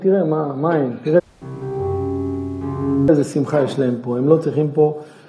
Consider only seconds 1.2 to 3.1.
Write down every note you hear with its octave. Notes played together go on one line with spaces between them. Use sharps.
C2
G4
F#2
C#2
D3